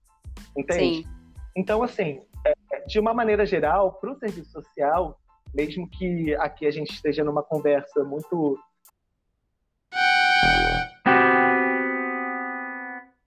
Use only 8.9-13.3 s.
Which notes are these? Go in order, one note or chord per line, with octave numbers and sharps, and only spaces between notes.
F#5 G5
E1
B3 C4 F#4 G4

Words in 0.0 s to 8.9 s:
Entende? Sim. Então, assim, é, de uma maneira geral, para o serviço social, mesmo que aqui a gente esteja numa conversa muito,